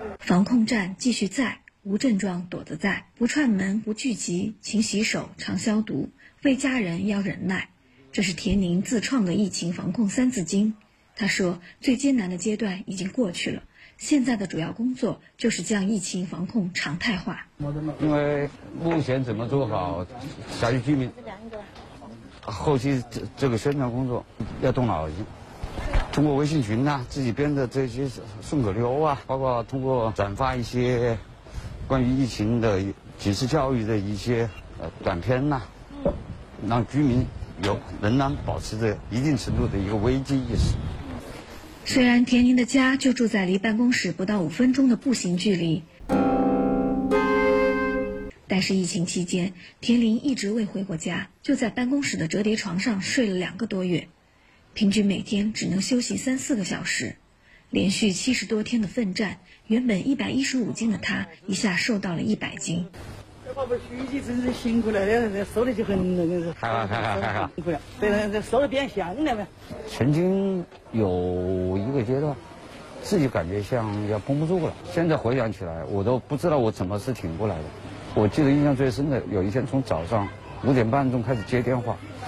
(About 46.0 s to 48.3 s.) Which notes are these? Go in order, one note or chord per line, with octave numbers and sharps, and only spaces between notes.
C#3 E3 G3 C4 C#4
G#4 C5 A5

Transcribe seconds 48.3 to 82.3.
但是疫情期间，田林一直未回过家，就在办公室的折叠床上睡了两个多月，平均每天只能休息三四个小时。连续七十多天的奋战，原本一百一十五斤的他，一下瘦到了一百斤。这把书记真是辛苦了，这这瘦的就很那个是。还好还好还好。辛苦了，这这瘦的变相了呗？曾经有一个阶段，自己感觉像要绷不住了。现在回想起来，我都不知道我怎么是挺过来的。我记得印象最深的，有一天从早上五点半钟开始接电话。